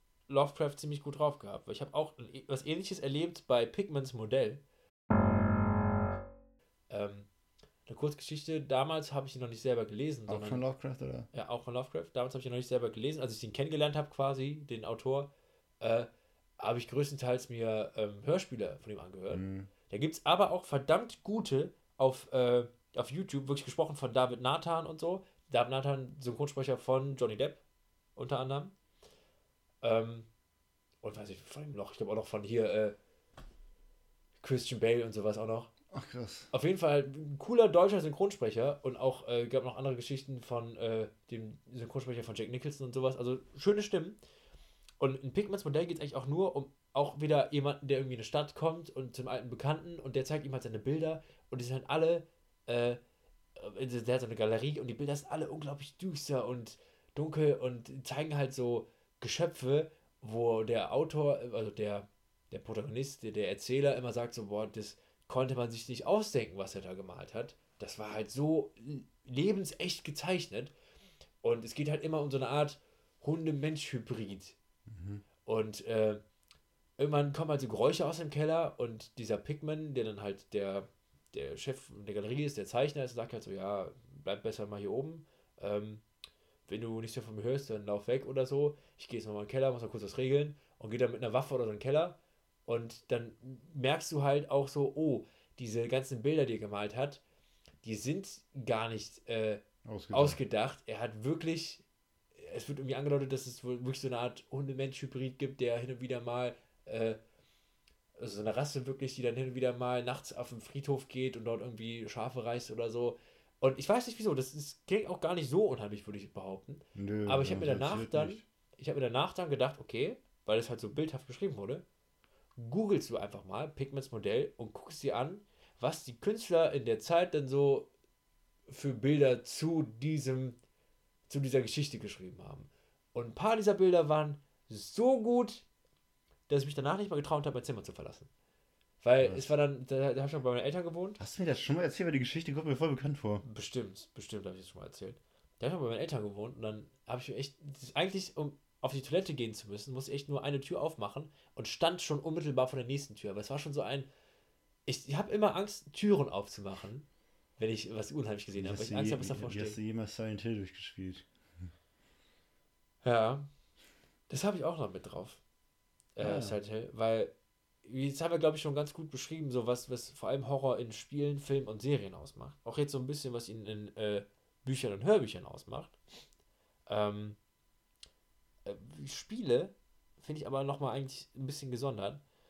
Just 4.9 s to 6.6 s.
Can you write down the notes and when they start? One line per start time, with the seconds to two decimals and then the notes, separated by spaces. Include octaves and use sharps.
5.10 F#1 G#2